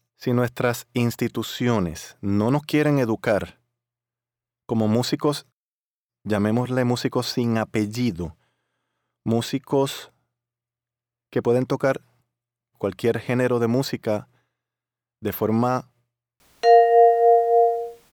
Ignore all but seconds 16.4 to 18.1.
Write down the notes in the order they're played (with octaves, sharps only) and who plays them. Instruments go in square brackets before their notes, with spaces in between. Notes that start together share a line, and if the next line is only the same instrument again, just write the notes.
[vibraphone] A#4 F5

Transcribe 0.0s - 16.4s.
si nuestras instituciones no nos quieren educar como músicos, llamémosle músicos sin apellido, músicos que pueden tocar cualquier género de música de forma